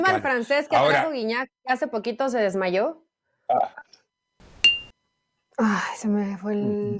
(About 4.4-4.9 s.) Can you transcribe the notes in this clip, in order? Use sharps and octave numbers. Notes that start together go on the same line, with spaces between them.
F7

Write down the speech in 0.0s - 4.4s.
llama el francés que Ahora, trajo Guiñac que hace poquito se desmayó? Ah,